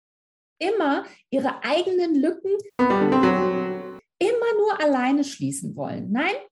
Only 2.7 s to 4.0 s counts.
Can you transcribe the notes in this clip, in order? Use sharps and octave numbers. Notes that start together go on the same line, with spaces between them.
B3
G3
D3
C4
F#3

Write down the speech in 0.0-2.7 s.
immer ihre eigenen Lücken